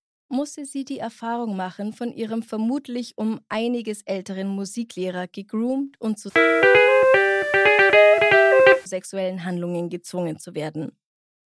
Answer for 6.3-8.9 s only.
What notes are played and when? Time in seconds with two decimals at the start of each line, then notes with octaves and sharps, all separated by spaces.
6.35 E4 A#4
6.61 G4 B4
6.75 G#4
6.87 C5
7.14 G4 D5
7.54 G4
7.65 G#4
7.79 G4
7.93 G#4 D#5
8.13 E5
8.21 G#4
8.31 G4 E5
8.52 C5
8.67 G4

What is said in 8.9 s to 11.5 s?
sexuellen Handlungen gezwungen zu werden.